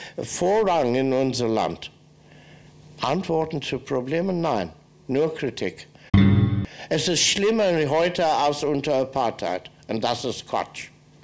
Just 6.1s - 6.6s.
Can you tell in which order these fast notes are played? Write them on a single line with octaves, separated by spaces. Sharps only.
G2 C#3 A#2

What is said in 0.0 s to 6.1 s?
Vorrang in unser Land. Antworten zu Problemen? Nein, nur Kritik.